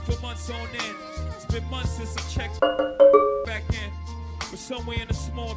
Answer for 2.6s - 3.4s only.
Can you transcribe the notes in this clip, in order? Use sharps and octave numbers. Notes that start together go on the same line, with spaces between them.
C5
C5
C#5
G#4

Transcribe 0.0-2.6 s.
for months on end. It's been months since I checked